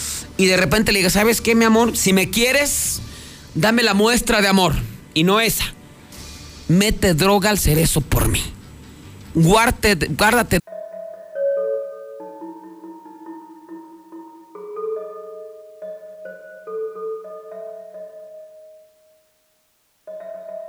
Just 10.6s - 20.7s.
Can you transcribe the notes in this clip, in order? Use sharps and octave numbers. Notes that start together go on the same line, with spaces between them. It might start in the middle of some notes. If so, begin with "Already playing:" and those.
E5
D#5
E5
D#5
C#5
A4
D#4
E4
E4
E4
D#4
E4
E4
E4
G#4
A4
D#5
D#5
C5
A4
A4
D#5
E5
D#5
D#5
E5
D#5
E5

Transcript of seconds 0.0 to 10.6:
Y de repente le diga, ¿sabes qué, mi amor? Si me quieres, dame la muestra de amor. Y no esa. Mete droga al cerezo por mí. Guárdate, guárdate